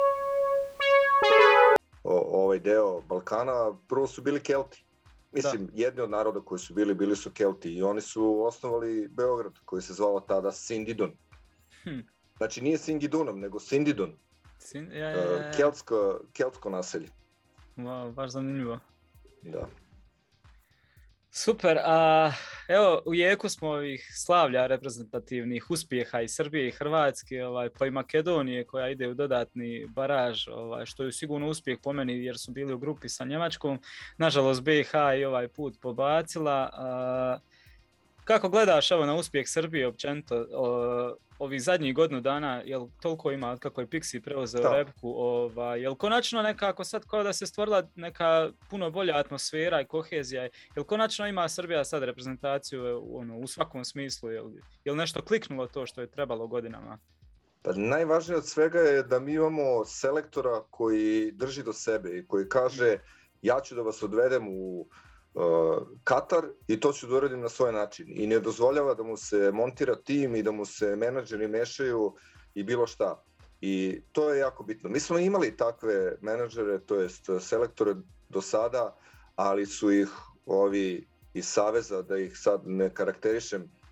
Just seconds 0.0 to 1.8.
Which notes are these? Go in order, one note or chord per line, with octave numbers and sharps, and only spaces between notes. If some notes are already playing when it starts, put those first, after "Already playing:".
Already playing: C#5
C#5
G#4
A4
B4